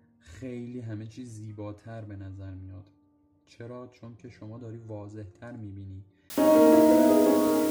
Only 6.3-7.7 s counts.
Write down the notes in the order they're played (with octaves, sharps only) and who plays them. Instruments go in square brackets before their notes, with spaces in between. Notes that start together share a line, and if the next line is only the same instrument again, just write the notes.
[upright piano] C#4 [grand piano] D#4
[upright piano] A#3
E4
B3
G#4
C#4
A#4